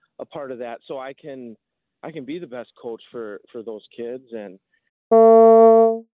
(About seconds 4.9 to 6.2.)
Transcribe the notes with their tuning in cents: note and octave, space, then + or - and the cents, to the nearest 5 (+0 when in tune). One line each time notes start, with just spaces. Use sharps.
A3 +45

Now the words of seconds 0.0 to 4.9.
a part of that so i can i can be the best coach for for those kids and